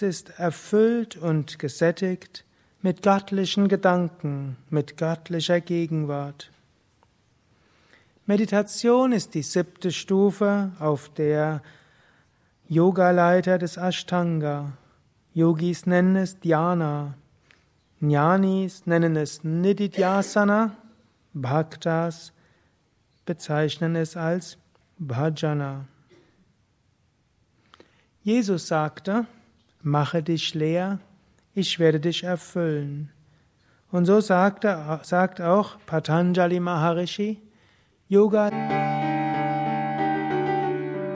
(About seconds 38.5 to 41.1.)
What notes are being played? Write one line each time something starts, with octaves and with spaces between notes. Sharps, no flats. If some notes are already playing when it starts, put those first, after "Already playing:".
Already playing: D3 A3 G4
D3 G4
D#4
D3
A3
D#4 G4
G4
D3 F#4
G4
D4 F#4
G3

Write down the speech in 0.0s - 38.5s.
ist erfüllt und gesättigt mit göttlichen Gedanken, mit göttlicher Gegenwart. Meditation ist die siebte Stufe auf der Yogaleiter des Ashtanga. Yogis nennen es Dhyana. Jnanis nennen es Nididhyasana. Bhaktas bezeichnen es als Bhajana. Jesus sagte, mache dich leer, ich werde dich erfüllen. Und so sagte, sagt auch Patanjali Maharishi, Yoga